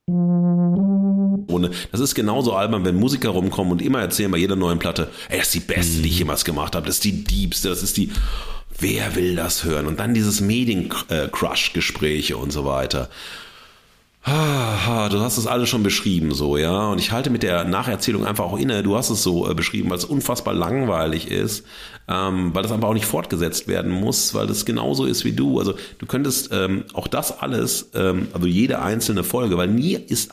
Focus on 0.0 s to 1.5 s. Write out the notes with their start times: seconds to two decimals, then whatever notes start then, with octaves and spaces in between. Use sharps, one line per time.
0.08 F3
0.76 G3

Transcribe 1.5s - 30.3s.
Runde. Das ist genauso albern, wenn Musiker rumkommen und immer erzählen bei jeder neuen Platte, ey, das ist die beste, die ich jemals gemacht habe, das ist die diebste, das ist die wer will das hören? Und dann dieses Medien-Crush-Gespräche und so weiter. Du hast es alles schon beschrieben, so, ja. Und ich halte mit der Nacherzählung einfach auch inne. Du hast es so äh, beschrieben, weil es unfassbar langweilig ist, ähm, weil das einfach auch nicht fortgesetzt werden muss, weil das genauso ist wie du. Also du könntest ähm, auch das alles, ähm, also jede einzelne Folge, weil nie ist